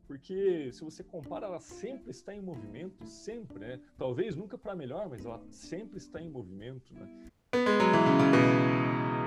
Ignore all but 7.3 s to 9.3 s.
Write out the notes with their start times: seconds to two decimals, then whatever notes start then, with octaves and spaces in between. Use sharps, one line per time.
7.53 B3
7.66 G#3
7.80 F#3
7.93 E3
8.06 C#3
8.19 C#3
8.33 B2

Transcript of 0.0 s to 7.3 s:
Porque se você compara, ela sempre está em movimento, sempre, né? Talvez nunca para melhor, mas ela sempre está em movimento, né?